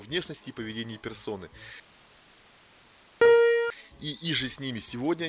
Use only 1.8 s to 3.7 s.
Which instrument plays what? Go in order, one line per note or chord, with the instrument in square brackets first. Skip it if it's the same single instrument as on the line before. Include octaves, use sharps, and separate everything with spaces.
[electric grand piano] A#4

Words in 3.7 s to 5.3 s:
И, и же с ними сегодня